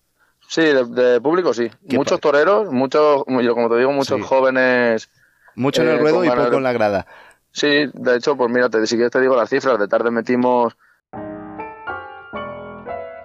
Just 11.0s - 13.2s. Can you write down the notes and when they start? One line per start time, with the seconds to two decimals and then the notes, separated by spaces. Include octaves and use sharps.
11.13 A#1 G#2 D#4
11.59 A4 A5 D7
11.87 G4 C5 G5 G#5 C#6 F6
12.33 E1 G#3 D5 C#6 C#7 F#7
12.86 B4 C#5 E5 F5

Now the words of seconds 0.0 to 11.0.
Sí, de, de público sí. ¿Qué Muchos toreros, muchos, yo como te digo, muchos Sí. jóvenes. Mucho en Eh, el ruedo con y poco en la grada. Sí, de hecho, pues mírate, si quieres te digo las cifras. De tarde metimos